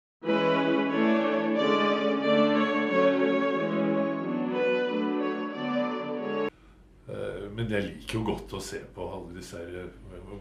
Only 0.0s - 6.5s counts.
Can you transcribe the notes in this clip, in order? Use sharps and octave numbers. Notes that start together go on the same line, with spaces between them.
E3 G#3 C#4 B4
E3 A3 D4 C#5
D3 G#3 C#4 D5
D3 A3 D4 D5
C#5
F#3 A3 C#4 C#5
C#5
E3 G#3 C#4
C#5
F#3 B3 D4
B4
F#3 A3 D4
C#5
D3 F#3 B3 D4 D5
D3 G#3 C#5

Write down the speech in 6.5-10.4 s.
Men jeg liker jo godt å se på alle disse her